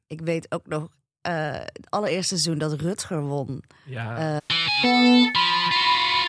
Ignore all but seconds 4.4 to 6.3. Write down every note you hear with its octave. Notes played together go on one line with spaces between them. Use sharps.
E3
C#3 G#5
B3 A4
F3 B5
F4 F#4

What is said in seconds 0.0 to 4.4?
Ik weet ook nog eh, het allereerste seizoen dat Rutger won. Ja.